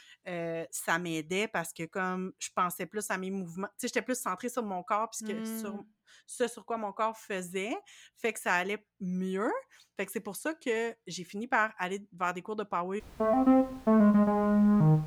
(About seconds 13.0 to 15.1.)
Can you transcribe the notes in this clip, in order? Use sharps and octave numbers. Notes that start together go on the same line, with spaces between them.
A3
C4
C4
A3
G#3
G#3
G#3
D#3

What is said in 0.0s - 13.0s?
euh, ça m'aidait parce que comme je pensais plus à mes mouvements, tu sais, j'étais plus centrée sur mon corps, puisque sur mmh ce sur quoi mon corps faisait, fait que ça allait mieux. Fait que c'est pour ça que j'ai fini par aller vers des cours de power